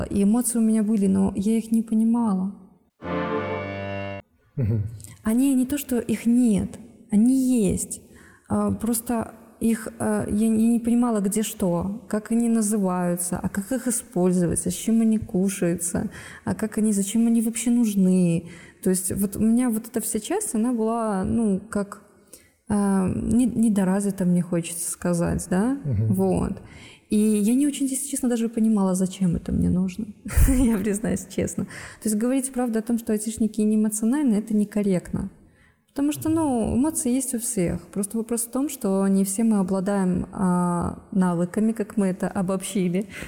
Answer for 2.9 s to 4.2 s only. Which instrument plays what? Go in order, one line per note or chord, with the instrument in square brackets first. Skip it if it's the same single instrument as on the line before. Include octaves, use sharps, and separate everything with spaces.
[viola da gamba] F2 [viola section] D3 F3 A3 D4
[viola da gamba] G2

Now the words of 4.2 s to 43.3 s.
Угу. Они не то, что их нет, они есть. А, просто их э, я не понимала, где что, как они называются, а как их использовать, а с чем они кушаются, а как они, зачем они вообще нужны. То есть вот у меня вот эта вся часть, она была, ну, как недоразвито, мне хочется сказать, да, угу. вот. И я не очень, если честно, даже понимала, зачем это мне нужно. я признаюсь честно. То есть говорить, правда, о том, что айтишники не эмоциональны, это некорректно. Потому что, ну, эмоции есть у всех. Просто вопрос в том, что не все мы обладаем а, навыками, как мы это обобщили,